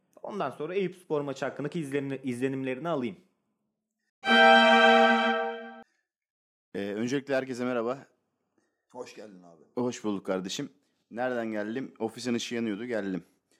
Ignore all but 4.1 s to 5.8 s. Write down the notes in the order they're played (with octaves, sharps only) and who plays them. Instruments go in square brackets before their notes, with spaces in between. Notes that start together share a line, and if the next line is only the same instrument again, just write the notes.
[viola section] A#3 E5 G5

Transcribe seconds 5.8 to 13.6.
Ee, öncelikle herkese merhaba. Hoş geldin abi. Hoş bulduk kardeşim. Nereden geldim? Ofisin ışığı yanıyordu geldim.